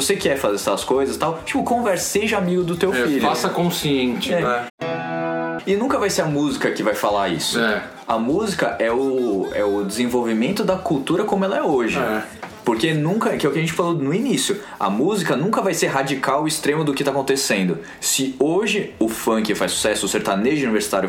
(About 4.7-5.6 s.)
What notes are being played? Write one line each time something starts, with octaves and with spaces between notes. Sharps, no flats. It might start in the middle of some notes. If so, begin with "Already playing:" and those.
E3 B3